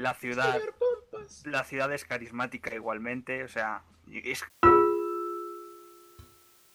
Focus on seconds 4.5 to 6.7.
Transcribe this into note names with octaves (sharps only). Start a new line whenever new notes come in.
F4 G#4 E6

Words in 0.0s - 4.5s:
la ciudad la ciudad es carismática igualmente. O sea, es